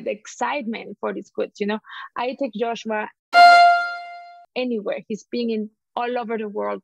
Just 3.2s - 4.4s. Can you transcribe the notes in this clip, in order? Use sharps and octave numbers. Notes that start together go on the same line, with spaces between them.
F5